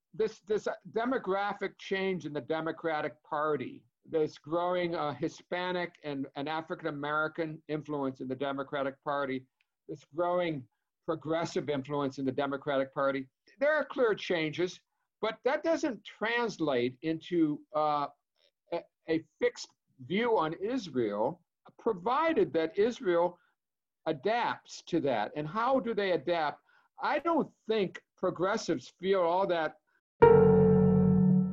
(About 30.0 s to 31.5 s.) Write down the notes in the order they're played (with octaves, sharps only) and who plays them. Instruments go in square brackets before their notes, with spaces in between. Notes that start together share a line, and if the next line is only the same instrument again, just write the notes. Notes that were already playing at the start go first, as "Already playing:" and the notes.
[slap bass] F#1 [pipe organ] D3 F#3 [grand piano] A4 [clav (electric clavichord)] A#4